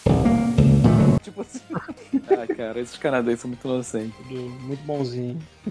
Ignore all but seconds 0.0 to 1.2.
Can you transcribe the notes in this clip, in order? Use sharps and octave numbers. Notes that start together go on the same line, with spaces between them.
D#1 C2
A#3
C#2
A#2 D#3 F3 A3
F#1 D3 F#3